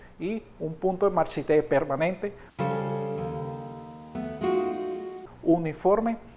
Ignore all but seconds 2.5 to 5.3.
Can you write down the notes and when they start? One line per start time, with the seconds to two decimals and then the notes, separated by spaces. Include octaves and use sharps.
2.59 C#3 G3 A4 C5
3.17 D#2
4.15 A3 B3
4.41 G#3 D#4 F4 F#4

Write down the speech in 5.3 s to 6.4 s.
uniforme